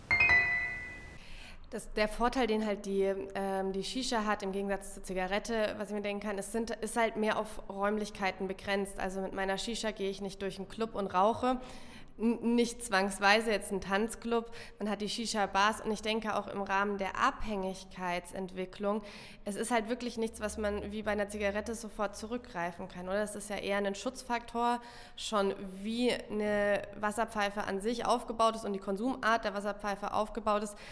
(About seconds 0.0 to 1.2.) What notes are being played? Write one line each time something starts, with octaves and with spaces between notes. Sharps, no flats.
C7
D#7
B6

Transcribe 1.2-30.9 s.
Das, der Vorteil, den halt die, ähm, die Shisha hat, im Gegensatz zur Zigarette, was ich mir denken kann, es sind, ist halt mehr auf Räumlichkeiten begrenzt. Also mit meiner Shisha gehe ich nicht durch einen Club und rauche, nicht zwangsweise jetzt ein Tanzclub, man hat die Shisha-Bars und ich denke auch im Rahmen der Abhängigkeitsentwicklung, es ist halt wirklich nichts, was man wie bei einer Zigarette sofort zurückgreifen kann, oder? Es ist ja eher ein Schutzfaktor, schon wie eine Wasserpfeife an sich aufgebaut ist und die Konsumart der Wasserpfeife aufgebaut ist,